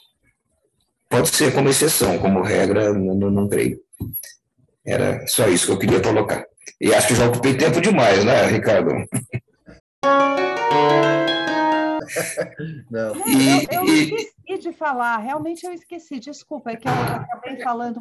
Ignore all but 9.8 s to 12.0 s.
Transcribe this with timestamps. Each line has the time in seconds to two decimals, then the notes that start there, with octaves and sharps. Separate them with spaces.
10.03 C#4
10.20 D5
10.37 F#4
10.57 A#4
10.71 D3
10.89 E4
11.03 C5
11.27 G#5
11.47 D#4
11.72 F5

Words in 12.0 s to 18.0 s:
Não. E, eu, eu esqueci de falar, realmente eu esqueci, desculpa, é que eu acabei falando